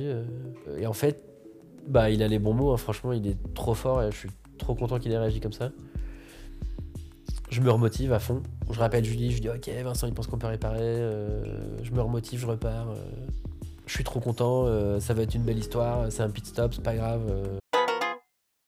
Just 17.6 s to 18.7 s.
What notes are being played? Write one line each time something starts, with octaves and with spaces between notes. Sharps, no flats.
F3 B3 G#4 B4
F#4 A#4
F4 G#4